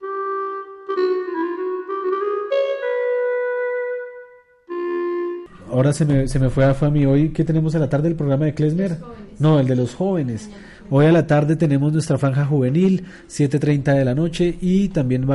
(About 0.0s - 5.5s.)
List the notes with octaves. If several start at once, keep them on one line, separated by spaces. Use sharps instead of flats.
G4
G4
F#4
F4
E4
F4
F#4
G4
F#4
G4
G#4
C#5
B4
F4